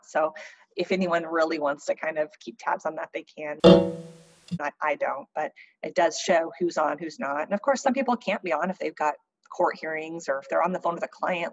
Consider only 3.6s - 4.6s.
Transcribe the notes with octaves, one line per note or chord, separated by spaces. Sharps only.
E3 F#3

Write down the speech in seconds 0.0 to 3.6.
So if anyone really wants to kind of keep tabs on that, they can.